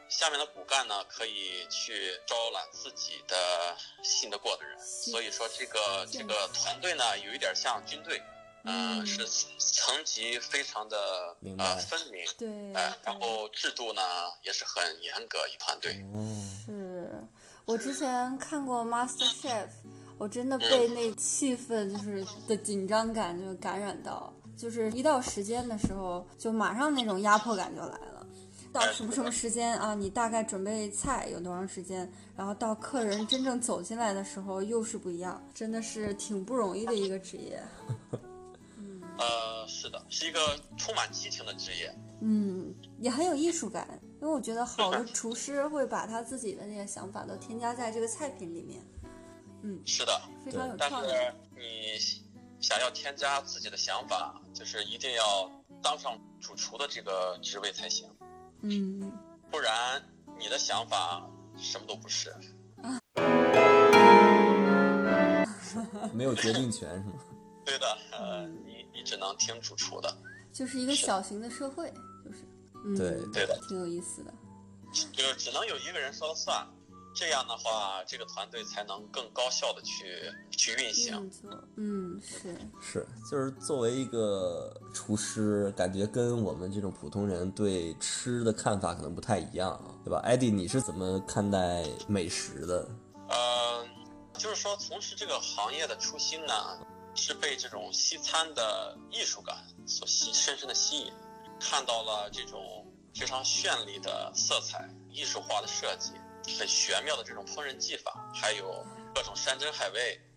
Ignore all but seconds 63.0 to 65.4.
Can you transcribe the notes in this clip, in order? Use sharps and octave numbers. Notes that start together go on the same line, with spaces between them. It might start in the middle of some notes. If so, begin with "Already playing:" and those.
E2 E3 B3 C4
A2 C#3 A3 G#4 E5
G3 G#3 F4 A#4 G#5
G3 C#4
C#3 F3 F4
F#2 A2 F#3 D4 E5